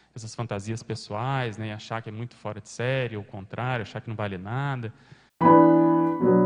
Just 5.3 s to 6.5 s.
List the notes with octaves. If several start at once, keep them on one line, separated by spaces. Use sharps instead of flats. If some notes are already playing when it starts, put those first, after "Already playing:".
E3 B3 D4 B5
B2 F#3 B3 D4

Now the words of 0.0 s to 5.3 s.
essas fantasias pessoais, né, e achar que é muito fora de série, ou o contrário, achar que não vale nada.